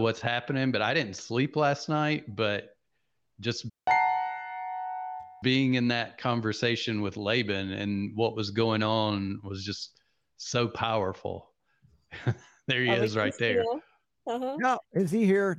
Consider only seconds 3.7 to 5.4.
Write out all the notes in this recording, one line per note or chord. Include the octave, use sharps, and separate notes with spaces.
F#5 A5 A#5 C7